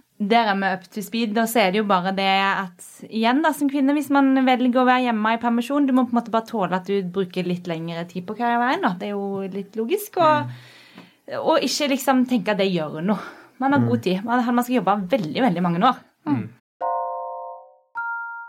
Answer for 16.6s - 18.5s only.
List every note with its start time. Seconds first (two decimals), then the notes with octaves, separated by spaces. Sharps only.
16.81 C5 D5 F5 F#5 A#5 C6
17.95 A#5 F6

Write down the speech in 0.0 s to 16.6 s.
der er vi up to speed. Og så er det jo bare det at igjen, da, som kvinne, hvis man velger å være hjemme i permisjon, du må på en måte bare tåle at du bruker litt lengre tid på karrieren. da. Det er jo litt logisk. Og, og ikke liksom tenke at det gjør noe. Man har god tid. Man, man skal jobbe veldig, veldig mange år.